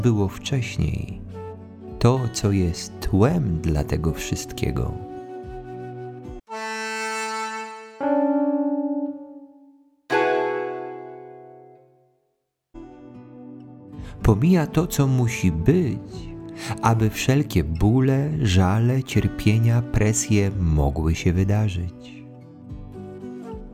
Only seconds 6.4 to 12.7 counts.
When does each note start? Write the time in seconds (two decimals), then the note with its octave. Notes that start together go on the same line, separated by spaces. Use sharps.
6.50 A3 A4
8.01 C#4 D4
10.10 C3 E4 F#4 G#4 B4 A5